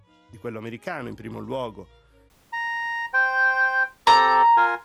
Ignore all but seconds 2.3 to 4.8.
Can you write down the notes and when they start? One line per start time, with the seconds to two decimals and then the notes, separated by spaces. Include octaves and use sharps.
2.53 A#5
3.14 C5 G5
4.07 C4 G4 A4 A#5
4.57 F4 A#4 G#5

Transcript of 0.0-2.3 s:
di quello americano in primo luogo.